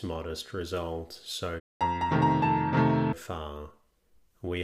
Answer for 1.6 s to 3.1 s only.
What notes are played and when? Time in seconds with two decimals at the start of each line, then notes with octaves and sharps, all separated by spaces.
1.81 F2 A#5
2.01 A#5
2.11 C3 D#3 A3
2.22 A#5
2.42 F2 A5
2.73 C3 D#3 A3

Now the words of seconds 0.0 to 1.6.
modest result so